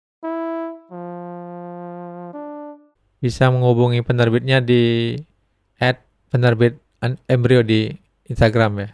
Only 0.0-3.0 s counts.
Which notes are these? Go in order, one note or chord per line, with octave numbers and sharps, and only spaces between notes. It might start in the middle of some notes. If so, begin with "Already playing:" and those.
E4
F3
D4